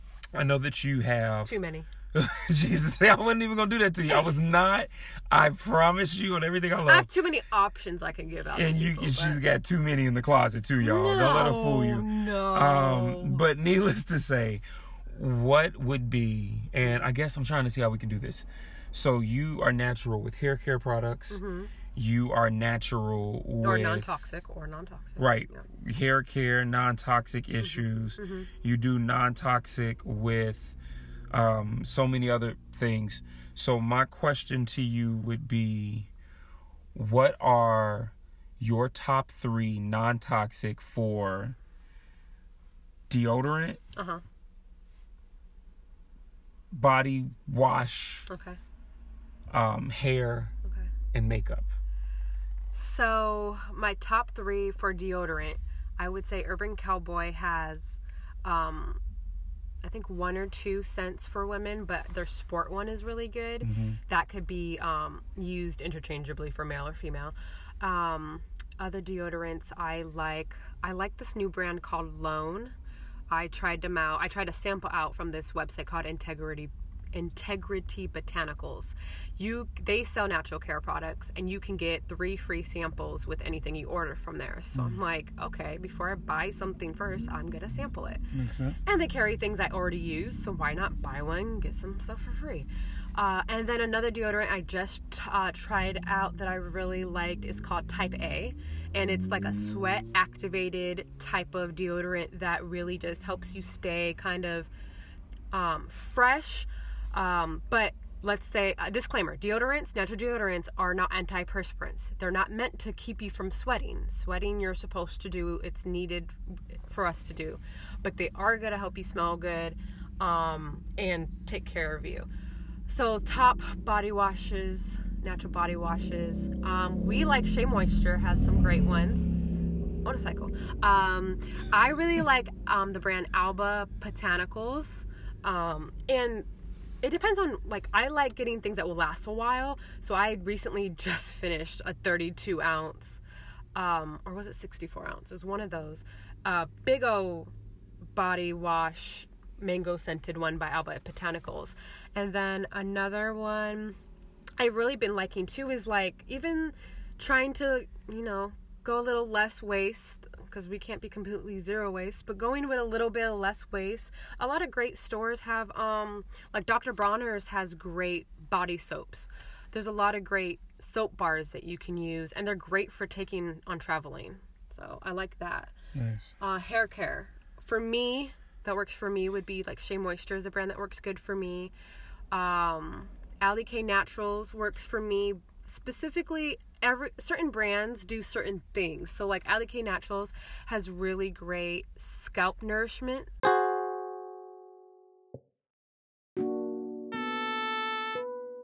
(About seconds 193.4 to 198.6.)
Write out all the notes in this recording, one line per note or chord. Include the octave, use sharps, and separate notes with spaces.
F#4 G#4 C5
A#3 D4 F#4
B3 A4
B4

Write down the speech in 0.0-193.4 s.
I know that you have too many. Jesus, I wasn't even gonna do that to you. I was not. I promise you on everything I love. I have too many options I can give out. And you, people, she's got too many in the closet too, y'all. No, Don't let her fool you. No. Um, but needless to say, what would be? And I guess I'm trying to see how we can do this. So you are natural with hair care products. Mm-hmm you are natural with, or non-toxic or non-toxic right yeah. hair care non-toxic mm-hmm. issues mm-hmm. you do non-toxic with um, so many other things so my question to you would be what are your top three non-toxic for deodorant uh-huh body wash okay um, hair okay. and makeup so, my top three for deodorant, I would say Urban Cowboy has, um, I think one or two scents for women, but their sport one is really good. Mm-hmm. That could be um, used interchangeably for male or female. Um, other deodorants I like, I like this new brand called Lone. I tried them out. I tried a sample out from this website called Integrity Integrity Botanicals. You they sell natural care products and you can get three free samples with anything you order from there. So mm. I'm like, okay, before I buy something first, I'm gonna sample it. Makes sense. And they carry things I already use, so why not buy one, get some stuff for free? Uh, and then another deodorant I just uh, tried out that I really liked is called Type A. And it's like a sweat activated type of deodorant that really just helps you stay kind of um, fresh um, but let's say a disclaimer deodorants natural deodorants are not antiperspirants. They're not meant to keep you from sweating. Sweating you're supposed to do it's needed for us to do. But they are going to help you smell good um, and take care of you. So top body washes natural body washes um, we like shea moisture has some great ones. Motorcycle. Um, i really like um, the brand alba botanicals um, and it depends on like I like getting things that will last a while. So I recently just finished a 32 ounce, um, or was it 64 ounce? It was one of those. Uh, big O body wash mango scented one by Alba Botanicals, and then another one I've really been liking too is like even trying to you know go a little less waste because we can't be completely zero waste, but going with a little bit less waste. A lot of great stores have, um, like Dr. Bronner's has great body soaps. There's a lot of great soap bars that you can use, and they're great for taking on traveling. So I like that. Nice. Uh, hair care. For me, that works for me would be like Shea Moisture is a brand that works good for me. Um, Alikay Naturals works for me specifically every certain brands do certain things. So like Alikay Naturals has really great scalp nourishment.